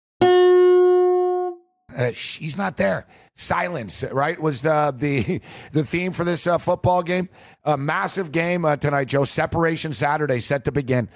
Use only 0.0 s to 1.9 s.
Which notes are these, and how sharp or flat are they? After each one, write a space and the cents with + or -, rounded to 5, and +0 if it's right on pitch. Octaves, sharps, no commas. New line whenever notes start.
F#4 -40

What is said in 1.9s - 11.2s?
Uh, he's not there. Silence, right, was the the the theme for this uh, football game. A massive game uh, tonight, Joe. Separation Saturday set to begin.